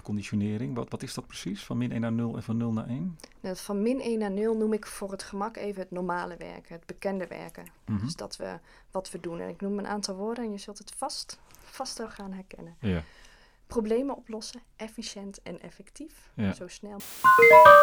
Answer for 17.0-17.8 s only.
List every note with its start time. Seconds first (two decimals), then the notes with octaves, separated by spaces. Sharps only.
17.24 C6 F#6
17.38 A#4 C7
17.50 D#5 B5
17.65 D5 D6 D#6 G6